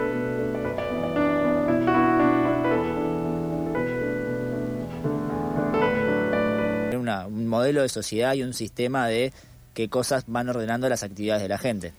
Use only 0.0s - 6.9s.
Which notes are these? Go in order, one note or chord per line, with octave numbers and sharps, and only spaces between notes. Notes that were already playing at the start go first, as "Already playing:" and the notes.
Already playing: B2 A3 D4 A4 B4
B2
A3 D4
D5
F#2 B4
D5
E3 B3
D5
F#2 D4
E3 B3
B2 E4
F#4
B3 D4 E4
B2 D4
B3 D4 E4
B4
E2 A4
D4
E3
E2
E3 D4
A4
B2 B4
A3 D4
B2
A3 D4
E2
D3 A3 D4
E2
D3 A3 D4
A4
A2 B4
F#3 D4
A2 D5
F#3 D4 B4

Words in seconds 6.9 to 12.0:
haber una- un modelo de sociedad y un sistema de qué cosas van ordenando las actividades de la gente.